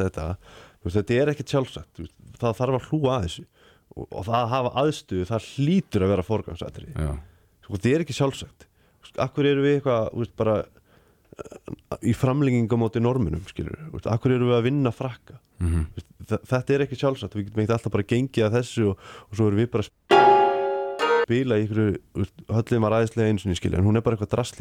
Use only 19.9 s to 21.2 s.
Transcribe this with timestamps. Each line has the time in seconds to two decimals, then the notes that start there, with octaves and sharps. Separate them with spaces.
20.11 G4 C#5 F5 G#5
20.99 A3 G#4 A#4